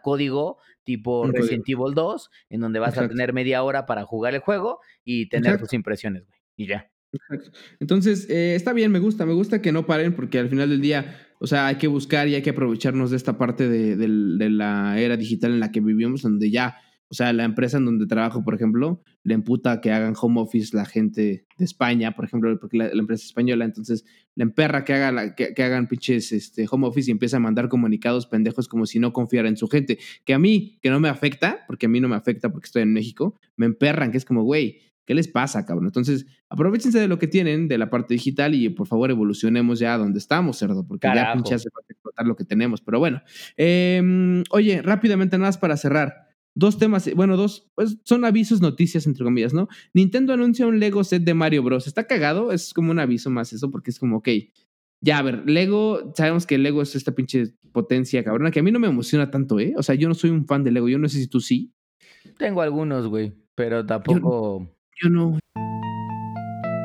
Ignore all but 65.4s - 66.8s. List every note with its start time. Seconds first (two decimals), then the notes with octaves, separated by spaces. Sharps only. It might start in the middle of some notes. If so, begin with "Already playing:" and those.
65.56 A2 F3 A3 A5
65.83 A#5
66.09 A5
66.36 F5
66.63 A#2 F3 A3 E5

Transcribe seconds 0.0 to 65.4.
código tipo Resident Evil 2, en donde vas a tener media hora para jugar el juego y tener tus impresiones, güey y ya. Entonces, eh, está bien, me gusta, me gusta que no paren porque al final del día, o sea, hay que buscar y hay que aprovecharnos de esta parte de, de, la era digital en la que vivimos, donde ya, o sea, la empresa en donde trabajo, por ejemplo, le emputa que hagan home office la gente de España, por ejemplo, porque la, empresa española, entonces le emperra que, haga la, que, hagan pinches este, home office y empieza a mandar comunicados pendejos como si no confiara en su gente, que a mí, que no me afecta, porque a mí no me afecta porque estoy en México, me emperran, que es como, güey, ¿Qué les pasa, cabrón? Entonces, aprovechense de lo que tienen, de la parte digital, y por favor evolucionemos ya a donde estamos, cerdo, porque ya pinche hace falta explotar lo que tenemos. Pero bueno, em, oye, rápidamente nada más para cerrar. Dos temas, bueno, dos, pues son avisos, noticias, entre comillas, ¿no? Nintendo anuncia un Lego set de Mario Bros. Está cagado, es como un aviso más eso, porque es como, ok, ya, a ver, Lego, sabemos que Lego es esta pinche potencia cabrona, que a mí no me emociona tanto, ¿eh? O sea, yo no soy un fan de Lego, yo no sé si tú sí. Tengo algunos, güey, pero tampoco... Yo no,